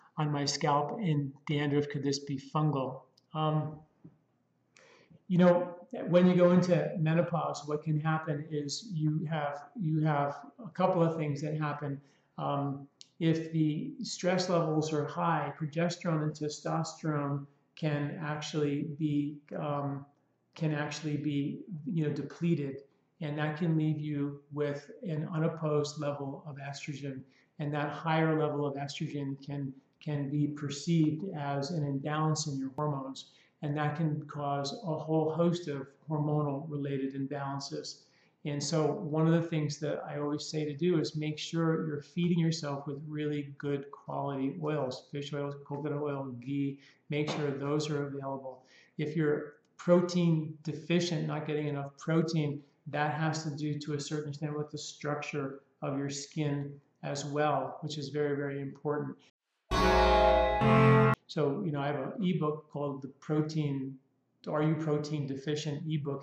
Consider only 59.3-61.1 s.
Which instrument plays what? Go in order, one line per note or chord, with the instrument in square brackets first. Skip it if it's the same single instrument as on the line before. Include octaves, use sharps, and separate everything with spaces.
[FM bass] A#1 [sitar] G#2 F#3 F#4 [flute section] E5 G#5
[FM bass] C3 [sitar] F3 [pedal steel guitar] A3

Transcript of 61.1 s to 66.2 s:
So, you know, I have an ebook called the Protein, Are You Protein Deficient ebook.